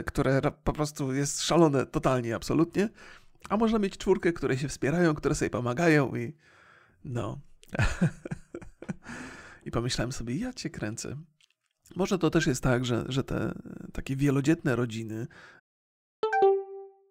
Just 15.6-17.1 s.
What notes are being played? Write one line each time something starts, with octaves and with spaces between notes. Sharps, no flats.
A4
G5
G4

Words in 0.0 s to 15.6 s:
które po prostu jest szalone totalnie, absolutnie, a można mieć czwórkę, które się wspierają, które sobie pomagają i no. I pomyślałem sobie, ja cię kręcę. Może to też jest tak, że, że te takie wielodzietne rodziny,